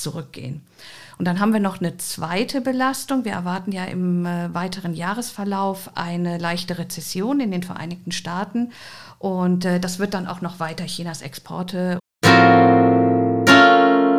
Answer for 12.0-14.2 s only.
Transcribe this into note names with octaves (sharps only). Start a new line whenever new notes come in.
A2 F3 C4 F#4 A#4
A3 C#4 F4 A#4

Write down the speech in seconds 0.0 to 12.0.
zurückgehen. Und dann haben wir noch eine zweite Belastung. Wir erwarten ja im äh, weiteren Jahresverlauf eine leichte Rezession in den Vereinigten Staaten. Und äh, das wird dann auch noch weiter Chinas Exporte